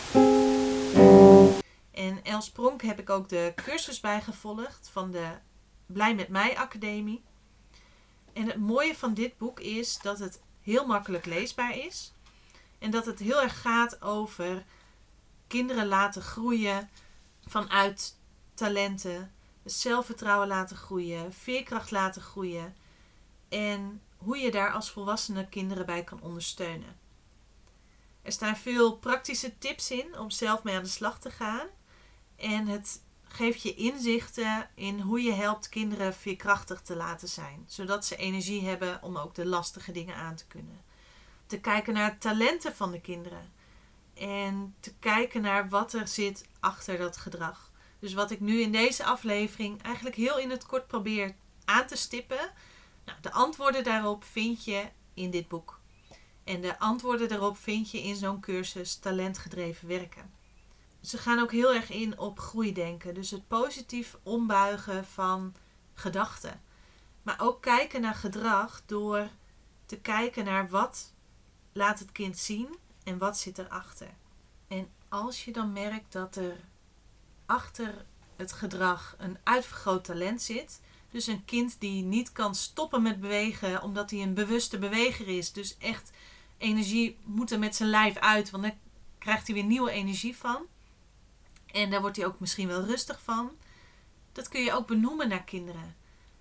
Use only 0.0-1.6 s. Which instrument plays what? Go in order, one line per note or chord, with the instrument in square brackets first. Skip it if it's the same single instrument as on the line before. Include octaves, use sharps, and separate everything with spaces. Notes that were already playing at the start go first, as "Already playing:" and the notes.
[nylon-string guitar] C4 G#4
[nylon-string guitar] F#2 C#3 B3 [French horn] G3